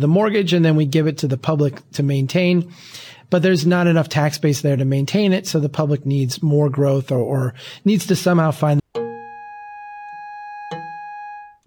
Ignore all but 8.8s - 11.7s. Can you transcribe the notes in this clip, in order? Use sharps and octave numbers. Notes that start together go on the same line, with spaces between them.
A#2 G#5
E3 G#5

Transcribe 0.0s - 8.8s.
the mortgage, and then we give it to the public to maintain. But there's not enough tax base there to maintain it. So the public needs more growth or, or needs to somehow find